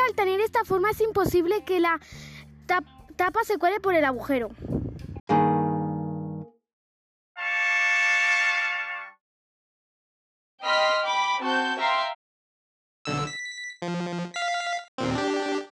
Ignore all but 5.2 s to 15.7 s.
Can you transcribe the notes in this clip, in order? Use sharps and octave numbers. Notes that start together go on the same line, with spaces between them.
G2 D#3 A#3 G#4
G3 D4 F5 A5 C#6
D#5 G5 B5 C6 F6 B6
G5 B5 D6
C4 F#4 A5 G6
E5 F5 G5 A#5 C6
B1 D3 E6
B6
F3
F5 B6
D#2 A#2 C4
D4 G4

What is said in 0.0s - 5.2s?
al tener esta forma es imposible que la tapa se cuele por el agujero.